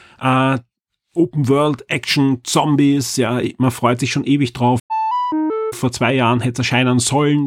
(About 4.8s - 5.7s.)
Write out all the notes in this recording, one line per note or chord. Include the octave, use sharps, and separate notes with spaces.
A5
B5
D#4
A4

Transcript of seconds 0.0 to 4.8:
Äh, Open World Action Zombies, ja, man freut sich schon ewig drauf.